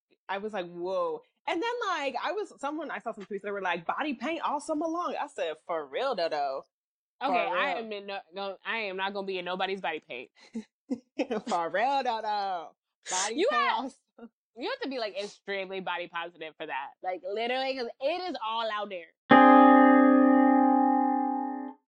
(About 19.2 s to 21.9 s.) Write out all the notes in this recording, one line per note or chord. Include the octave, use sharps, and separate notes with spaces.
C4 D4 G#4